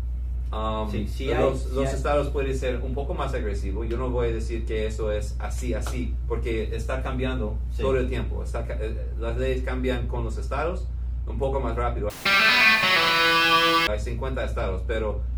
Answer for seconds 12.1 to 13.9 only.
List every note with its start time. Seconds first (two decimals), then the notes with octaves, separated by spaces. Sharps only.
12.26 G3
12.41 A3
12.49 B3
12.61 A3
12.84 F#3
12.96 E3